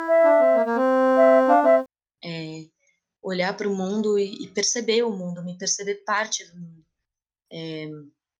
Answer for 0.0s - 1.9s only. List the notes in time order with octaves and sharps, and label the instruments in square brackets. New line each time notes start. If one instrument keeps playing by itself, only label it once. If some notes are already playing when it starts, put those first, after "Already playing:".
Already playing: [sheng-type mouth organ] E4
[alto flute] E5
[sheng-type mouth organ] D4
C4
A#3
A#3
C4
[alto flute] E5
[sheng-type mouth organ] D4 [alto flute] F5
[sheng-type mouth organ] C4 [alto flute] E5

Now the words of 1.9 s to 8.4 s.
É, olhar para o mundo e, e, perceber o mundo, me perceber parte do mundo. É,